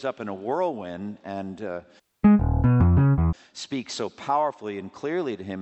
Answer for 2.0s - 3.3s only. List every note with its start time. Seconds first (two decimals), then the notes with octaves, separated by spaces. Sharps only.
2.24 G#3
2.39 D#1
2.64 B2
2.80 F2
2.97 C#3
3.18 E2